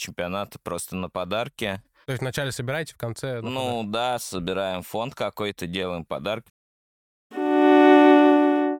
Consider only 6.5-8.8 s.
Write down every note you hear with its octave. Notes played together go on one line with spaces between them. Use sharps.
D4 F#4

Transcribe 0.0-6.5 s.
чемпионата просто на подарки. То есть вначале собираете, в конце... Ну да, собираем фонд какой-то, делаем подарок.